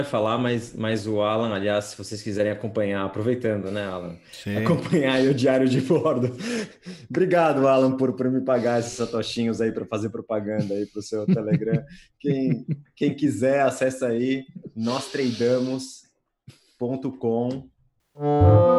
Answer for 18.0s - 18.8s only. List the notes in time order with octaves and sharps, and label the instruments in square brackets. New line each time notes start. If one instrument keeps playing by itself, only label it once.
[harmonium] D3
[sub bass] F#2 [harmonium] F3
[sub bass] G#2
[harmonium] B3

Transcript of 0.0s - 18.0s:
falar, mas, mas o Alan, aliás, se vocês quiserem acompanhar, aproveitando, né, Alan? Sim. Acompanhar aí o Diário de Bordo. Obrigado, Alan, por, por me pagar esses satoshinhos aí para fazer propaganda aí para o seu Telegram. Quem, quem quiser, acessa aí, nostradamos.com